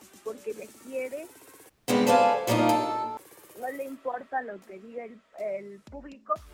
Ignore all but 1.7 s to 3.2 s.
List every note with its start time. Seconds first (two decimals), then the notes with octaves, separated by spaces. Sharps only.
1.88 D#3 G3 G#3 B3 C4
2.07 A4 B4 C5 D5 F5 G#5
2.47 F3 G3 A#3 D4 D#4 F4
2.69 A4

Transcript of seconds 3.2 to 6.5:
no le importa lo que diga el, el público,